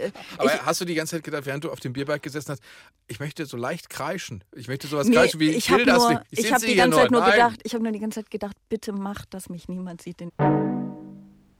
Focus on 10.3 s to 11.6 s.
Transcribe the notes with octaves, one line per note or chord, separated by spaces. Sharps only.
D3 G3 B3 D#4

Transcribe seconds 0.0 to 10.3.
Äh, aber ich, hast du die ganze Zeit gedacht, während du auf dem Bierberg gesessen hast, ich möchte so leicht kreischen. Ich möchte sowas nee, kreischen wie ich will das nicht. Ich, ich habe die ganze Zeit nur Nein. gedacht, ich habe nur die ganze Zeit gedacht, bitte mach, dass mich niemand sieht, den